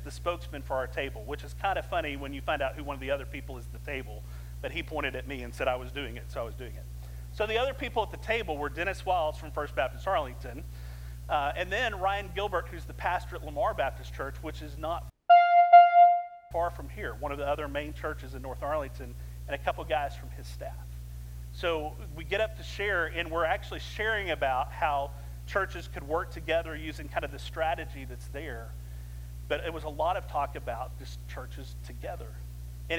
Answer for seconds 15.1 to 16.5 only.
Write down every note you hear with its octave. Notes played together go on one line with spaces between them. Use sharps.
F5
F5